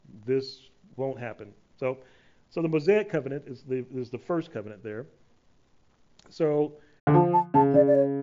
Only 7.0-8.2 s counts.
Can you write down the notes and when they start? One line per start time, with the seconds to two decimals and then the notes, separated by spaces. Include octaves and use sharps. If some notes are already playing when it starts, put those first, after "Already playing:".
7.07 D3
7.14 F3 A5
7.33 A5
7.54 C#3 A5
7.74 C#3 D5
7.87 D5
7.94 C#5